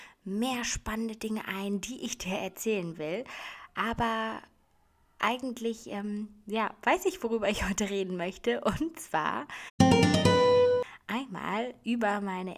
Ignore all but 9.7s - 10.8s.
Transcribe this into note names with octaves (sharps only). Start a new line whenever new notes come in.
C4
A#4
D4
D#5
B4